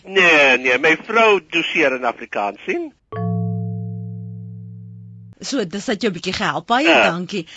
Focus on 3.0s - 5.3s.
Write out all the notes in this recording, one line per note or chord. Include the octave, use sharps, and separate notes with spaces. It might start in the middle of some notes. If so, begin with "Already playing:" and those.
A2 F3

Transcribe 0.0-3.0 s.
Nee. nee, nee, my vrou doseer in Afrikaans sien.